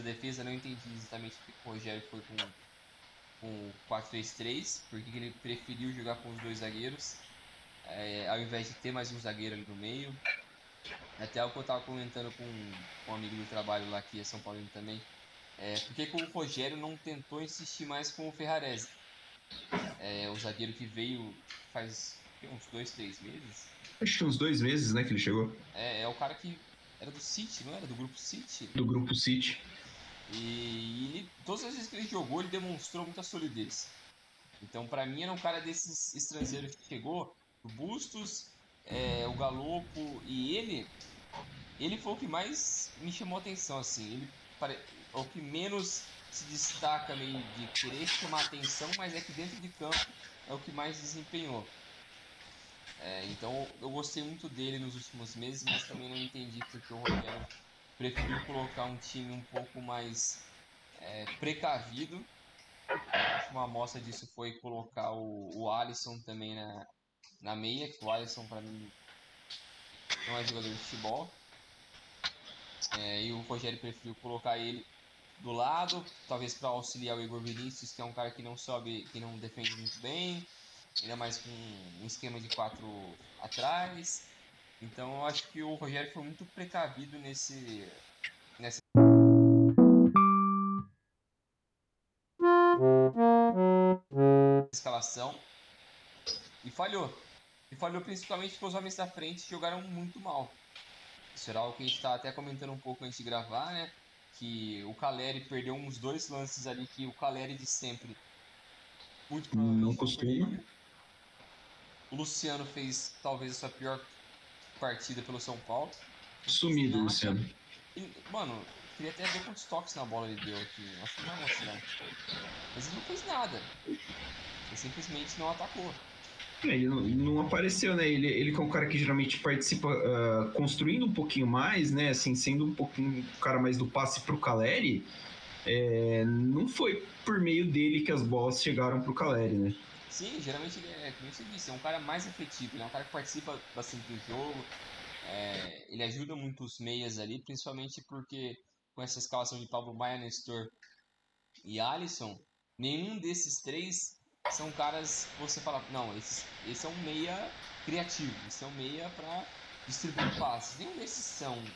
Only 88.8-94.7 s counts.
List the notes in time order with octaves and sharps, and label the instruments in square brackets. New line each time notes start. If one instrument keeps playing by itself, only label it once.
[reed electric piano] A#2 C#4 E4
F#3 A3 B3 E4
G3 D6
[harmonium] F4
C3
A#3
F#3
C#3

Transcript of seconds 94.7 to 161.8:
escalação e falhou. E falhou principalmente porque os homens da frente jogaram muito mal. Era algo que a gente está até comentando um pouco antes de gravar, né? Que o Caleri perdeu uns dois lances ali que o Caleri de sempre muito não costuma. O Luciano fez talvez a sua pior partida pelo São Paulo. Sumido, Luciano. Ele, mano, queria até ver quantos toques na bola ele deu aqui. Acho que não mostrar. Mas ele não fez nada. Ele simplesmente não atacou. É, ele não, não, apareceu, né? Ele, ele é um cara que geralmente participa uh, construindo um pouquinho mais, né? Assim, sendo um pouquinho o cara mais do passe pro Caleri. É, não foi por meio dele que as bolas chegaram pro Caleri, né? Sim, geralmente ele é, como você disse, é um cara mais efetivo, ele é um cara que participa bastante do jogo, é, ele ajuda muito os meias ali, principalmente porque com essa escalação de Pablo Maia, Nestor e Alisson, nenhum desses três são caras que você fala, não, esse, esse é um meia criativo, esse é um meia para distribuir passes. Nenhum desses são